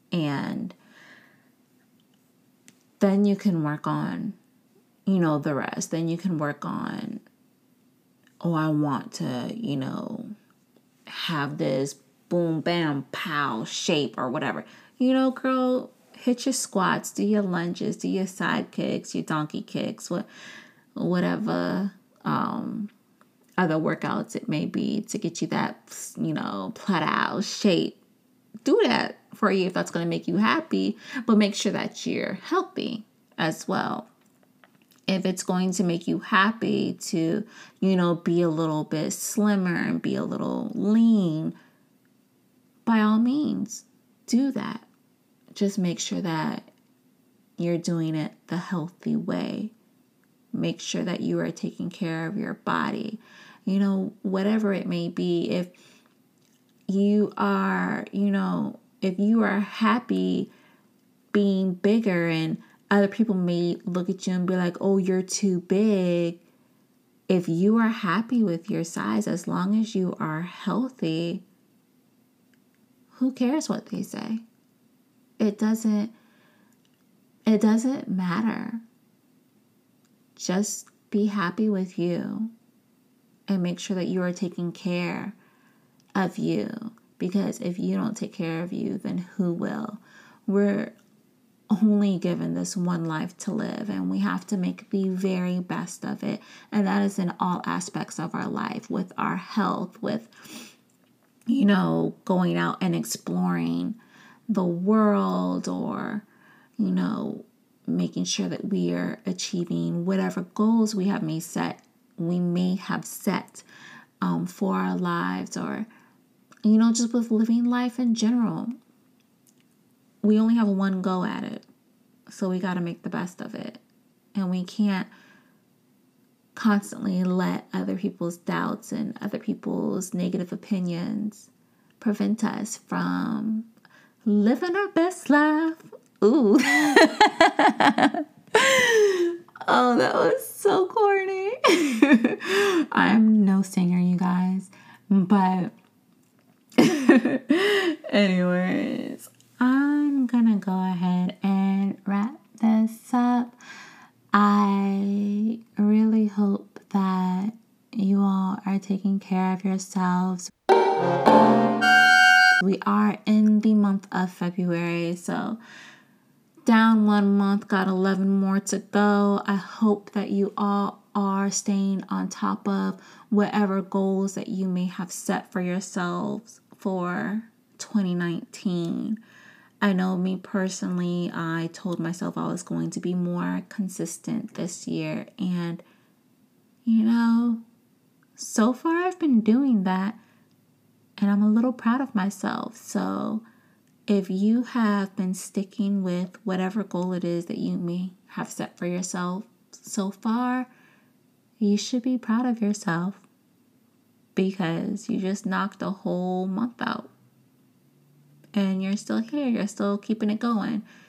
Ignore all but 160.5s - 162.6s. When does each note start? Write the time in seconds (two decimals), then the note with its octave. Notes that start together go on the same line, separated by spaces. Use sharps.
160.69 G4 A#4
160.98 C#3 F3
161.26 C3 A3 A#3 D4 C5
161.82 F#5 F6 G6